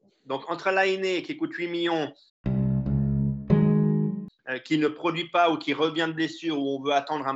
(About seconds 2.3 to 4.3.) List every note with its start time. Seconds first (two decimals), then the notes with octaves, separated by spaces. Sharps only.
2.46 C2
2.86 C#2
3.50 D#3 F#3 G#3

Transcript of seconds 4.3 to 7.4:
euh, qui ne produit pas ou qui revient de blessure ou on veut attendre un